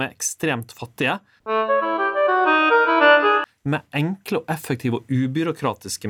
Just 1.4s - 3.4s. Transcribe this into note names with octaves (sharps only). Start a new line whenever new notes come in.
A3
C#5
E4
G4
D5
F#4
D#4
A#4
E4
D4
G#4